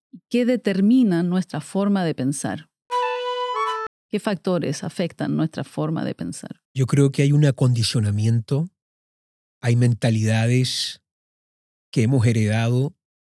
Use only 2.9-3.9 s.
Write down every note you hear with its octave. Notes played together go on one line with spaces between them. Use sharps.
B4 B5
A5
B5
A4 C#6
B5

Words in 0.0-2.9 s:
¿Qué determina nuestra forma de pensar?